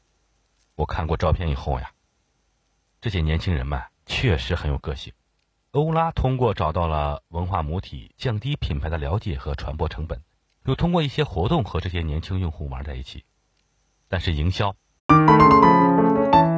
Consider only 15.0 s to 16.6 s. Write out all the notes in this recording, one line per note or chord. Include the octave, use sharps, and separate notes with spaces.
D#3 D6
A3 B5
C6
C#3
C6
F3 B5
C#3
A3
C#4
E3 A5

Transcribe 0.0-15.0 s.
我看过照片以后呀，这些年轻人们确实很有个性。欧拉通过找到了文化母体，降低品牌的了解和传播成本。又通过一些活动和这些年轻用户玩在一起，但是营销